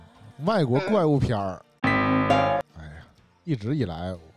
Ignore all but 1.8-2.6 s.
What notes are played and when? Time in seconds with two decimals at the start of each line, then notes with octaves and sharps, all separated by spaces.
1.84 G#1 C4 B6
2.30 C#5 F5 G5 G#5